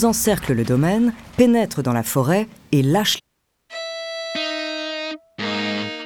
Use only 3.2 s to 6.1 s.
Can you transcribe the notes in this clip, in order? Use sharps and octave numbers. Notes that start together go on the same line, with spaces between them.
E5
D#4
G#2 A#3 D#4